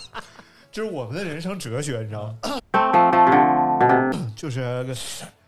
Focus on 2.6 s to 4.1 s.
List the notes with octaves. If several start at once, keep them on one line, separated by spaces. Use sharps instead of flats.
A3 C4
F3 A3
F3 A3
C3
D3
B2
C3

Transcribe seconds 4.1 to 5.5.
就是